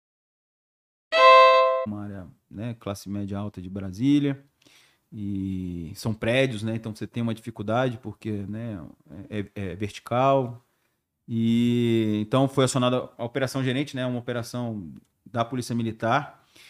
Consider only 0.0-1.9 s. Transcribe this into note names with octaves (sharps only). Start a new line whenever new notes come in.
C5 E5